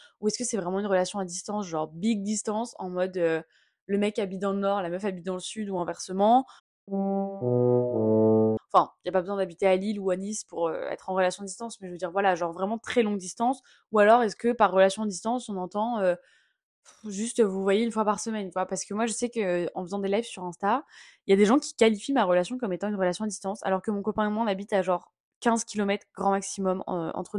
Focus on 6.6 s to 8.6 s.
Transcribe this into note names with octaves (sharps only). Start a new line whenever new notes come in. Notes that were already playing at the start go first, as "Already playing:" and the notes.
G3
B2
A2